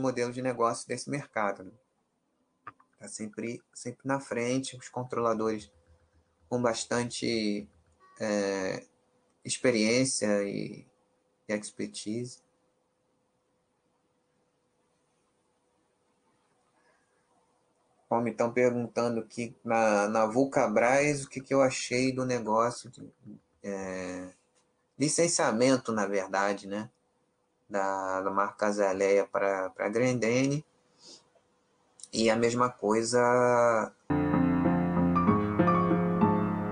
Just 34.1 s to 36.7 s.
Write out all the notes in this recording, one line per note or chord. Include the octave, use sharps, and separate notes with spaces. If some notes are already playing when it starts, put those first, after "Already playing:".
Already playing: F2 D3 F3
F2
F3
F2
D6
G#2 C#6
F3
D6
C#6
F3
G#2 A5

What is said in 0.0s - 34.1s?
modelo de negócio desse mercado. Está né? Tá sempre, sempre na frente, os controladores com bastante é, experiência e, e expertise. Me estão perguntando aqui na, na Vulcabras o que, que eu achei do negócio de, é, licenciamento, na verdade, né, da, da marca Azaleia para a Grendene, e a mesma coisa